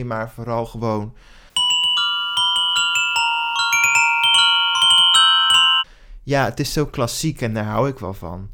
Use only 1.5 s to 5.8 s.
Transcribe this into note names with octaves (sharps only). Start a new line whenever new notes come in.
B5 F#7
F7
F#7
D6 F6
B5 G7
F#7
D6 F6 F7
E7
A#5 F7
C#6 F6
D7
D#7
A#5 E7
G7
C#6 F6 F#7
C6
G7
F#7
G7
E6 G6 F#7
F#7
C6 F7